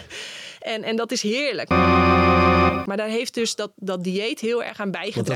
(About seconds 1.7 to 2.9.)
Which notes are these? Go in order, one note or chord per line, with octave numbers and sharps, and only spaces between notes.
F2 F#3 C4 D5 D#6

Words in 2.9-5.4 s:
Maar daar heeft dus dat, dat dieet heel erg aan bijgedragen.